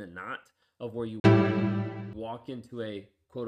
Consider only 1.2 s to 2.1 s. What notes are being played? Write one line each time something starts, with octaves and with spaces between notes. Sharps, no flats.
A2 G3 E4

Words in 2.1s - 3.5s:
walk into a quote